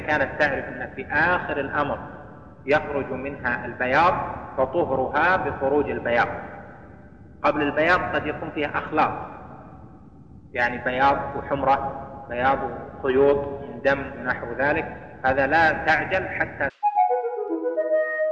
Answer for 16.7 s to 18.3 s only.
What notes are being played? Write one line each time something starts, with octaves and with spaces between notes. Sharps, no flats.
G#5
F#5
B4
A#4
G#4
E4
B4
D#5
D#5